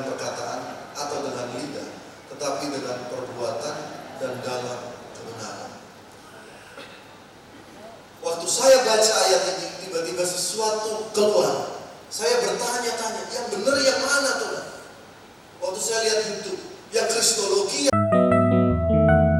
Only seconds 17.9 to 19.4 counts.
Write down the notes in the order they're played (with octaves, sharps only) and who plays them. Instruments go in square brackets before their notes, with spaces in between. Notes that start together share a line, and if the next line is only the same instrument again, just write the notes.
[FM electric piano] G#2 E5
F#3 B3 D#5
G#2 E5
F#3 B3
E2
D#3 A3
E2 F#5